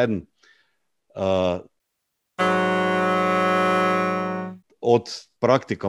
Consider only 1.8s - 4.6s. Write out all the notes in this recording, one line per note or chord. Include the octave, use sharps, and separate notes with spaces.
G#2 F#3